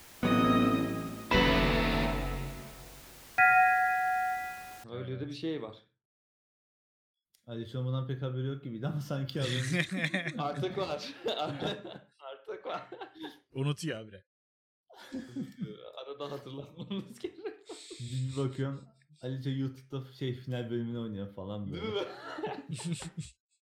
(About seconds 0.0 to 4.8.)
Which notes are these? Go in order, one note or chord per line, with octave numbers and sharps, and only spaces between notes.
A1 F#3 B3 C4 E4 D#5 D#6
F#1 D#2 C#3 F#3 A3 B4 B5 E7
F#5 F6 G#6 A#6 B6 D#7